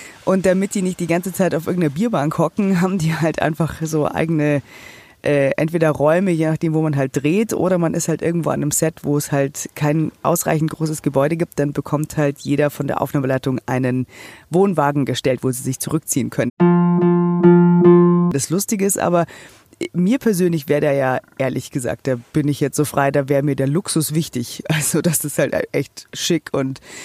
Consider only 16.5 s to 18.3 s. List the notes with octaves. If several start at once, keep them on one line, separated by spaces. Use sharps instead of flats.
F3
F3
F3
F3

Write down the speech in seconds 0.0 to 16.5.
Und damit die nicht die ganze Zeit auf irgendeiner Bierbank hocken, haben die halt einfach so eigene äh, entweder Räume, je nachdem, wo man halt dreht, oder man ist halt irgendwo an einem Set, wo es halt kein ausreichend großes Gebäude gibt, dann bekommt halt jeder von der Aufnahmeleitung einen Wohnwagen gestellt, wo sie sich zurückziehen können.